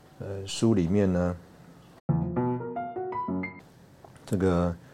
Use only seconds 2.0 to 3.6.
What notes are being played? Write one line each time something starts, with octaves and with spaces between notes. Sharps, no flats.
E2
F3
B2
A#4
F5
F#4
B5
F#2
C7